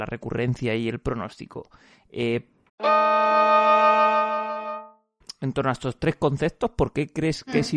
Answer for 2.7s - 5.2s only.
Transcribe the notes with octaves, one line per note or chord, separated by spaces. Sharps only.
A3 D#5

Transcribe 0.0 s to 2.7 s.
la recurrencia y el pronóstico, eh,